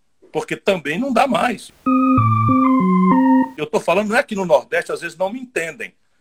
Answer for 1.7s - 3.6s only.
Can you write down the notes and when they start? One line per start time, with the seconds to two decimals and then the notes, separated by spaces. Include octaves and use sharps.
1.86 C4 D#6
2.17 A2 D6
2.49 C4
2.64 C6
2.80 F#3
3.11 C4 A#5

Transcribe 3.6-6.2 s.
Eu estou falando, não é que no Nordeste às vezes não me entendem.